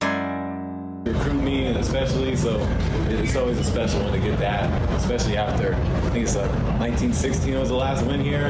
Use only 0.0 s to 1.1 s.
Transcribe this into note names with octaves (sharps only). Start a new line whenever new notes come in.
F#2 G#3 E4 D5 G#5